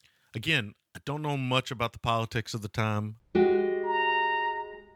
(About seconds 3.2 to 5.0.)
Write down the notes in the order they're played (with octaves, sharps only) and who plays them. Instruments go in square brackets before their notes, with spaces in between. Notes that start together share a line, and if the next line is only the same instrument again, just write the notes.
[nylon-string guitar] G#3 F#4 G4
[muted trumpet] A#5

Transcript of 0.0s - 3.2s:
Again, I don't know much about the politics of the time.